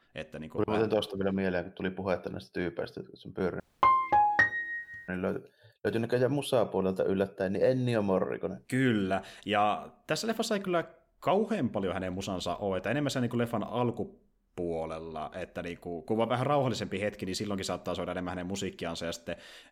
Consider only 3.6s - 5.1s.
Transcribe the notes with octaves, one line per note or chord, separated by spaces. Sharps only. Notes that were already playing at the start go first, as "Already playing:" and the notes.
C6
G#5
A#6